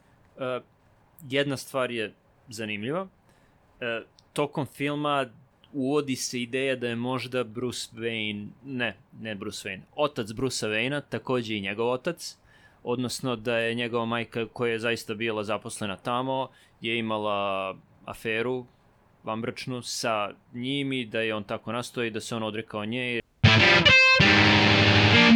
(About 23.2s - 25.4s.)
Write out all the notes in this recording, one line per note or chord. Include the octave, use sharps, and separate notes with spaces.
A2 E4
F3 G3
C5 D5
G#2 G3
A#3 D4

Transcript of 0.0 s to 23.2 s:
Uh, jedna stvar je zanimljiva, e, tokom filma uvodi se ideja da je možda Bruce Wayne, ne, ne Bruce Wayne, otac Bruce Wayne-a, takođe i njegov otac, odnosno da je njegova majka koja je zaista bila zaposlena tamo, je imala aferu vambračnu sa njim i da je on tako nastoji, da se on odrekao nje i